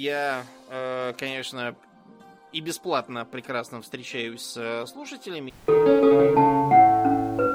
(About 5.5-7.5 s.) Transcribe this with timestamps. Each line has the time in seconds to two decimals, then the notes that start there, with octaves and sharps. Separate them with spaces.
5.68 D#3 A4
5.86 C#4
6.03 C#4 A4
6.11 C#3
6.19 D#3
6.37 C#3 A5
6.71 A2 F#5
7.05 C#4
7.39 B4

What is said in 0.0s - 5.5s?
Я, э, конечно, и бесплатно прекрасно встречаюсь с слушателями.